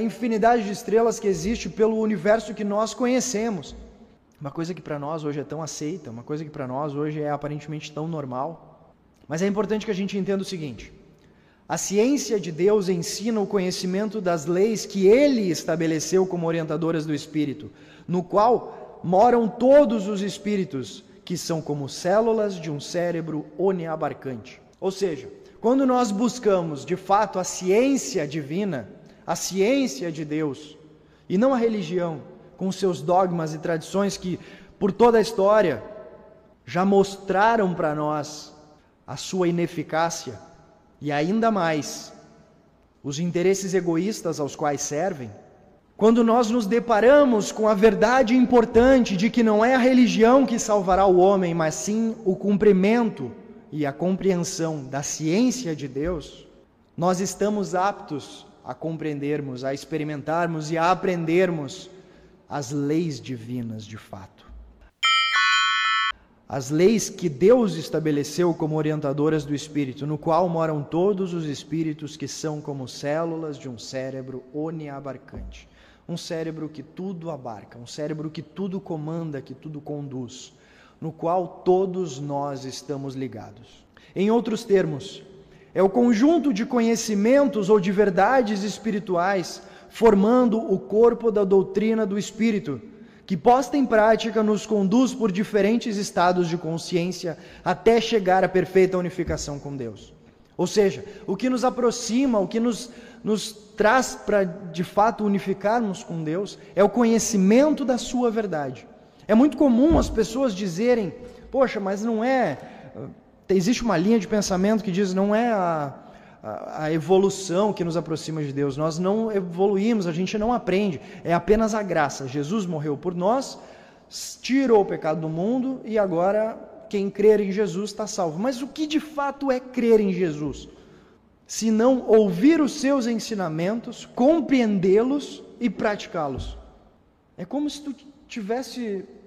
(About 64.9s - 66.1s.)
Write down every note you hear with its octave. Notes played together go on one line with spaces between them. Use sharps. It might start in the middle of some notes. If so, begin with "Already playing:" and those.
E6 A#6 C7 D7 G7
C#6 F#6 A6 B6 C7
D7 G7
E6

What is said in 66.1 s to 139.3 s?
as leis que Deus estabeleceu como orientadoras do espírito, no qual moram todos os espíritos que são como células de um cérebro oniabarcante. Um cérebro que tudo abarca, um cérebro que tudo comanda, que tudo conduz, no qual todos nós estamos ligados. Em outros termos, é o conjunto de conhecimentos ou de verdades espirituais formando o corpo da doutrina do espírito que posta em prática nos conduz por diferentes estados de consciência até chegar à perfeita unificação com Deus. Ou seja, o que nos aproxima, o que nos, nos traz para de fato unificarmos com Deus é o conhecimento da Sua verdade. É muito comum as pessoas dizerem: Poxa, mas não é. Existe uma linha de pensamento que diz: não é a a, evolução que nos aproxima de Deus. Nós não evoluímos, a gente não aprende. É apenas a graça. Jesus morreu por nós, tirou o pecado do mundo e agora quem crer em Jesus está salvo. Mas o que de fato é crer em Jesus? Se não ouvir os seus ensinamentos, compreendê-los e praticá-los. É como se tu tivesse